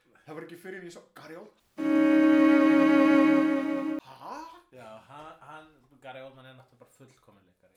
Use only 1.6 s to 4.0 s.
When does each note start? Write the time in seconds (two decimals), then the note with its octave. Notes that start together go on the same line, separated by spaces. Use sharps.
1.81 C#4 D#4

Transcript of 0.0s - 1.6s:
það var ekki fyrir en ég sá Gary Oldman.